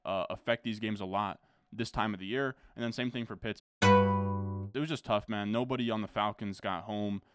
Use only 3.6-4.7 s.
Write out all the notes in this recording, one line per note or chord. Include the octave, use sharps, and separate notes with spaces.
G2 F#4 B4